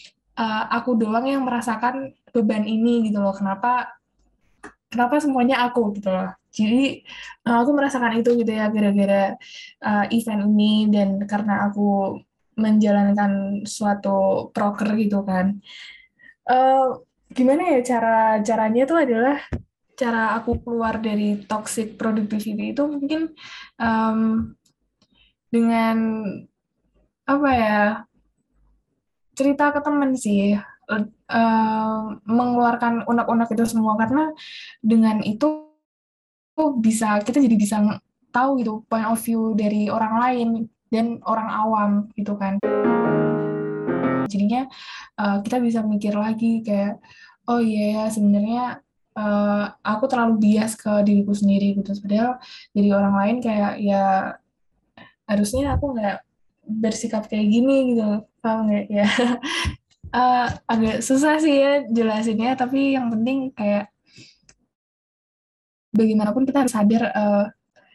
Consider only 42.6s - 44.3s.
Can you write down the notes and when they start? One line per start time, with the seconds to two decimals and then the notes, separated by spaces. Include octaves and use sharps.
42.63 G#3 C4
42.84 F3 A#3
43.04 D#3 G#3
43.87 C3 F3
44.03 C3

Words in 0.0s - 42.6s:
uh, aku doang yang merasakan beban ini gitu loh? Kenapa kenapa semuanya aku gitu loh? Jadi eh, aku merasakan itu gitu ya gara-gara uh, event ini dan karena aku menjalankan suatu proker gitu kan. Uh, gimana ya cara caranya itu adalah cara aku keluar dari toxic productivity itu mungkin um, dengan apa ya cerita ke temen sih uh, mengeluarkan unek-unek itu semua karena dengan itu bisa kita jadi bisa tahu gitu point of view dari orang lain dan orang awam gitu kan.